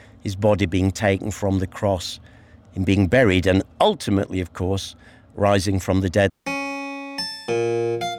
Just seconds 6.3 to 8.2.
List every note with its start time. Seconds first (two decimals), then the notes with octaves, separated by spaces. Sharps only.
6.47 C#4
7.18 A5
7.48 A#2
8.01 F5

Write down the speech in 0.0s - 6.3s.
his body being taken from the cross, him being buried, and ultimately, of course, rising from the dead.